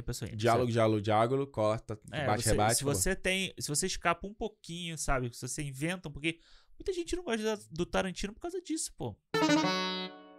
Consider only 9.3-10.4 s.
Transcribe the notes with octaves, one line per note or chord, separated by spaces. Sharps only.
A4
D#4
D4
D#4
F#3